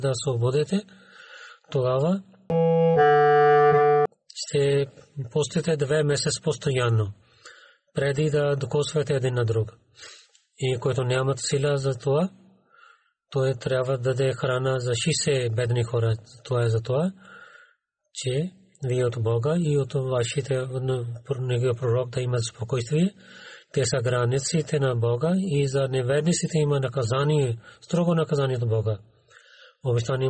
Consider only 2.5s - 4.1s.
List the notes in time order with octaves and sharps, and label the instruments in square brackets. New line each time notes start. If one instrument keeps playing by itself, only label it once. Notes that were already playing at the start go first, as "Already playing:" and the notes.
Already playing: [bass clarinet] E3
D3
D3